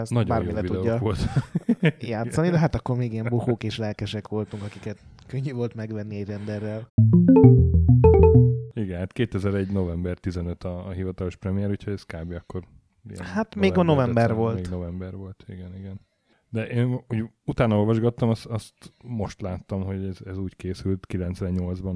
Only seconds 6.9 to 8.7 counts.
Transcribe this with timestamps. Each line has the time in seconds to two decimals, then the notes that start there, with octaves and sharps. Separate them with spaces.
6.98 A2
7.13 F3
7.28 C4
7.36 A4
7.44 B2 G4
7.58 E2
7.74 E2
7.89 B2
8.04 E2 A4
8.14 G4
8.19 E2 A4
8.34 B2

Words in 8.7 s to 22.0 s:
Igen, hát 2001. november 15 a, a hivatalos premier, úgyhogy ez kb. akkor Hát még a november volt. Még november volt, igen, igen. De én úgy utána olvasgattam, azt, azt most láttam, hogy ez, ez úgy készült 98-ban